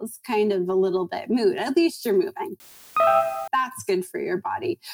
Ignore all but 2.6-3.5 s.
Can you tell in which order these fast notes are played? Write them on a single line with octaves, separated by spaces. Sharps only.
D#6 E5 E6 G5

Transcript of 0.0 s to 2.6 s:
It's kind of a little bit mood. At least you're moving.